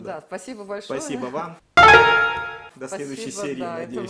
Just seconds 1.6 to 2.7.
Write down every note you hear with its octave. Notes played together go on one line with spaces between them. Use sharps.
F5
A4
G#5
A#4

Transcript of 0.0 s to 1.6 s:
Да, спасибо большое. Спасибо вам.